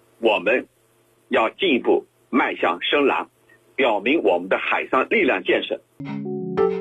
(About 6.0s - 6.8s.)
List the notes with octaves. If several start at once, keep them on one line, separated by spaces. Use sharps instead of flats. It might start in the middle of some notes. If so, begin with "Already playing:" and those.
Already playing: D3 C#4
G#3
F#4
F3
F#3 G4 A4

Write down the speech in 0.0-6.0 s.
我们要进一步迈向深蓝，表明我们的海上力量建设